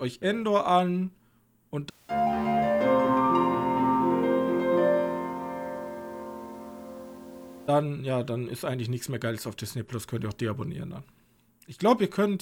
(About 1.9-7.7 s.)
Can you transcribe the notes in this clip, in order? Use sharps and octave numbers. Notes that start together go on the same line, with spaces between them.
D2 F5
G5
D2
F5
D2
D5
C3 C5
C6
C3
D6
F3
A#5
C3
C3
F3
A#4
F3 C5
F3
C5
F3
D5